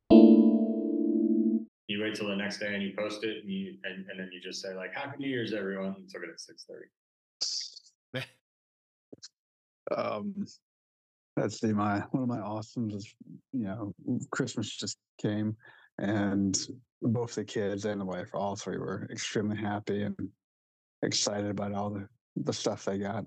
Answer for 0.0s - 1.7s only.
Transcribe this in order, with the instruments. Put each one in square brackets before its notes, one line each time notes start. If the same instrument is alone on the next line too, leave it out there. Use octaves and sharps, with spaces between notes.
[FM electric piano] A3 A#3 D4 E4 F4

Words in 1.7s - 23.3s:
You wait till the next day and you post it, and you and, and then you just say like Happy New Year's, everyone. You took it at six thirty. um, that's the my one of my awesomes is you know Christmas just came and both the kids and the wife, all three were extremely happy and excited about all the the stuff they got.